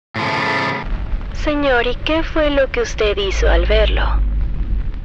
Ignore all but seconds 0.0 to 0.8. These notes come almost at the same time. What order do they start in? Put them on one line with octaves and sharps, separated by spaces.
A2 F3 C#3 A3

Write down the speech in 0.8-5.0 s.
Señor, ¿y qué fue lo que usted hizo al verlo?